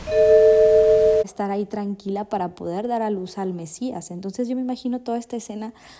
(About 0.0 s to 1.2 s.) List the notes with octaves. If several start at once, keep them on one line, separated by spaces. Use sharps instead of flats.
A4 D#5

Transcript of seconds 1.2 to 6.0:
estar ahí tranquila para poder dar a luz al Mesías. Entonces yo me imagino toda esta escena